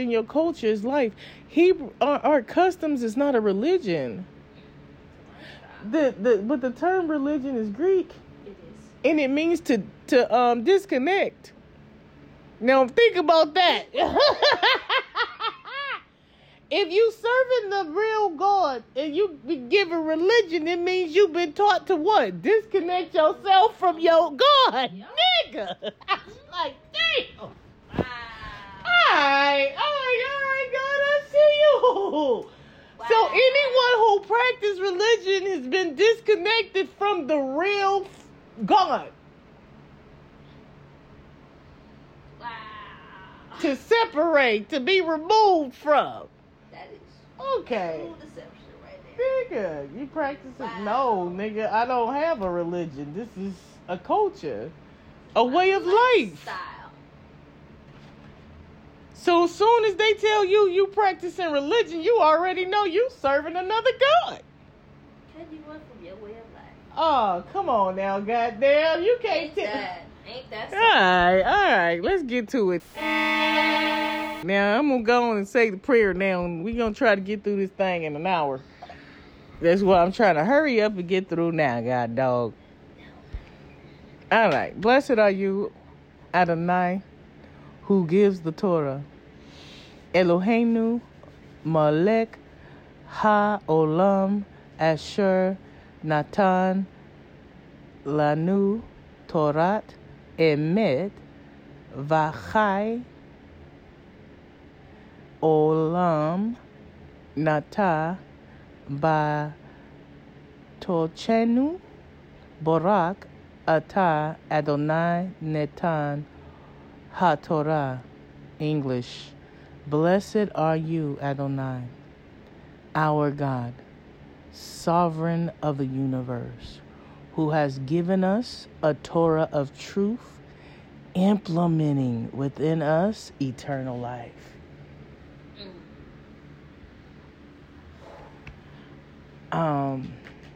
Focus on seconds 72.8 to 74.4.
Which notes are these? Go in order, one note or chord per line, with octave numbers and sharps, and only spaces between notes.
A3 D#4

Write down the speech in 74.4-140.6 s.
now. I'm gonna go on and say the prayer now, and we're gonna try to get through this thing in an hour. That's why I'm trying to hurry up and get through now, God dog. All right. Blessed are you, Adonai, who gives the Torah. Eloheinu, Malek, Ha Olam, Asher, Natan, Lanu, Torat, Emet, Vachai, Olam, Nata, Ba, Tochenu, Borak, Ata, Adonai, Netan, HaTorah. English. Blessed are you, Adonai, our God, sovereign of the universe, who has given us a Torah of truth, implementing within us eternal life. Um,